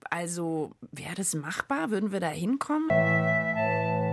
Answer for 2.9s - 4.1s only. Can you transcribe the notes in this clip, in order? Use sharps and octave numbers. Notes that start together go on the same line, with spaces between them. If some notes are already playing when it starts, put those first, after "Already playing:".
Already playing: A2 E3 A3 E5
A2 E3 A3 A5